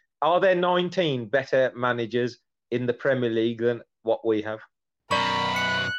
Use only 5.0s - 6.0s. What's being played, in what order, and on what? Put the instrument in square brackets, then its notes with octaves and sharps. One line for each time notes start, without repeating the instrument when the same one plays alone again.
[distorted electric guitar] F#2 B2 [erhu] A#4 [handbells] D5 C#6 [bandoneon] B5
[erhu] F#6 [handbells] C#7